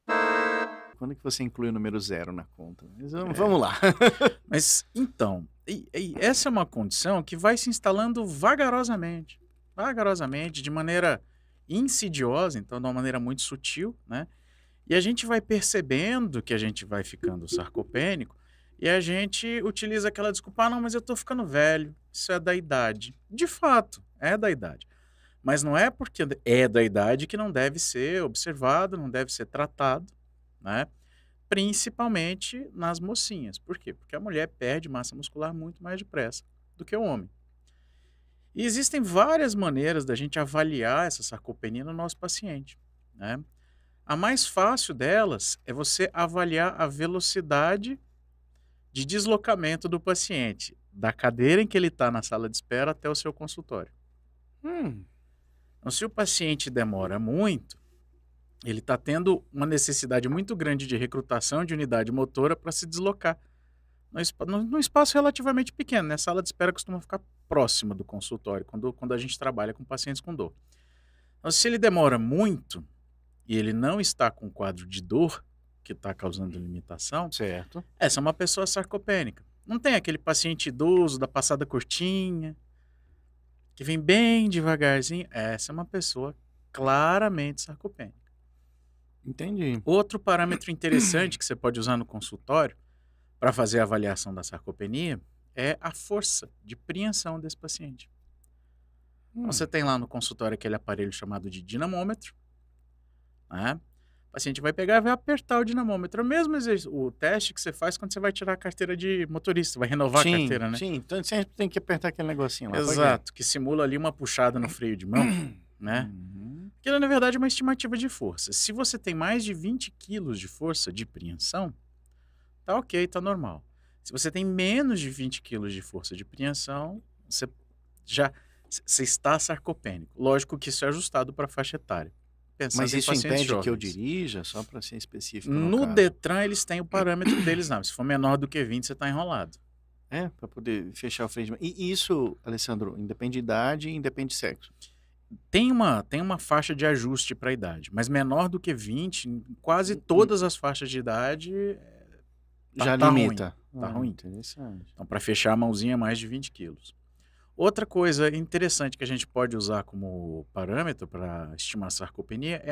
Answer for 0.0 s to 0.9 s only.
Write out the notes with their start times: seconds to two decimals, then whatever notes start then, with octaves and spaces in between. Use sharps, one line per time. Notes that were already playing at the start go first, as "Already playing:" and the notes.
0.09 A3 A#3 D#4 E4 C5 E6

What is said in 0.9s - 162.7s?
Quando que você inclui o número zero na conta? Mas É. vamos, vamos lá. Mas, então, e- e essa é uma condição que vai se instalando vagarosamente. Vagarosamente, de maneira insidiosa, então de uma maneira muito sutil, né? E a gente vai percebendo que a gente vai ficando sarcopênico e a gente utiliza aquela desculpa, ah, não, mas eu tô ficando velho, isso é da idade. De fato, é da idade. Mas não é porque é da idade que não deve ser observado, não deve ser tratado, né? Principalmente nas mocinhas. Por quê? Porque a mulher perde massa muscular muito mais depressa do que o homem. E existem várias maneiras da gente avaliar essa sarcopenia no nosso paciente, né? A mais fácil delas é você avaliar a velocidade de deslocamento do paciente, da cadeira em que ele está na sala de espera até o seu consultório. Hum, Então, se o paciente demora muito, ele está tendo uma necessidade muito grande de recrutação de unidade motora para se deslocar. No espaço relativamente pequeno, né? A sala de espera costuma ficar próxima do consultório, quando, quando a gente trabalha com pacientes com dor. Então, se ele demora muito e ele não está com quadro de dor que está causando limitação, certo. essa é uma pessoa sarcopênica. Não tem aquele paciente idoso da passada curtinha, que vem bem devagarzinho. Essa é uma pessoa claramente sarcopênica. Entendi. Outro parâmetro interessante que você pode usar no consultório para fazer a avaliação da sarcopenia é a força de preensão desse paciente. Hum, Então, você tem lá no consultório aquele aparelho chamado de dinamômetro. Né? O paciente vai pegar e vai apertar o dinamômetro. É o mesmo o teste que você faz quando você vai tirar a carteira de motorista, vai renovar sim, a carteira, né? Sim, então sempre tem que apertar aquele negocinho lá. pode Exato, que simula ali uma puxada no freio de mão, né? Uhum. Aquilo, na verdade, é uma estimativa de força. Se você tem mais de 20 quilos de força de preensão, tá ok, tá normal. Se você tem menos de 20 quilos de força de preensão, você já você está sarcopênico. Lógico que isso é ajustado para a faixa etária. Pensando Mas isso impede que eu jovens. dirija, só para ser específico. No caso. Detran, eles têm o parâmetro deles, não. Se for menor do que 20, você está enrolado. É, para poder fechar o freio. E isso, Alessandro, independe de idade e independe de sexo. Tem uma, tem uma faixa de ajuste para a idade, mas menor do que 20, em quase todas as faixas de idade. Tá- Já tá limita. Tá Ah, ruim. Interessante. Então, para fechar a mãozinha, mais de 20 quilos. Outra coisa interessante que a gente pode usar como parâmetro para estimar a sarcopenia é